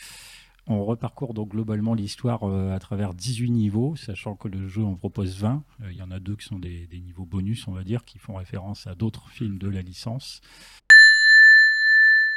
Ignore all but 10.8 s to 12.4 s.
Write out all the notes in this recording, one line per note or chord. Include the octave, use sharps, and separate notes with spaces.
A6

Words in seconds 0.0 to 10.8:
On reparcourt donc globalement l'histoire à travers 18 niveaux, sachant que le jeu en propose 20. Euh, Il y en a deux qui sont des niveaux bonus, on va dire, qui font référence à d'autres films de la licence.